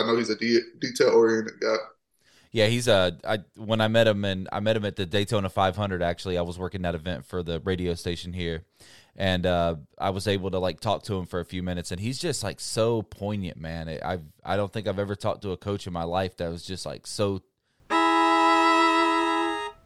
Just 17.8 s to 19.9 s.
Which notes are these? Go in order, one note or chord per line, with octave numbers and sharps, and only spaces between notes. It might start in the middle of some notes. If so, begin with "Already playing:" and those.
E4 G#4 E5 G#5 A#5 B5